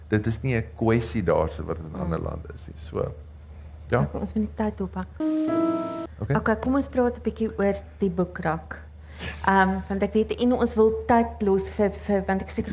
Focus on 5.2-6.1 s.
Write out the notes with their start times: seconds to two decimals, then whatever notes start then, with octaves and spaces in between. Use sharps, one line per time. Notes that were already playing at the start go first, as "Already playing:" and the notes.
Already playing: D#4
5.48 E4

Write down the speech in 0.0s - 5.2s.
Dit is nie 'n kwessie daarso wat in ander lande is nie. So ja. Ek, ons moet die tyd oppak.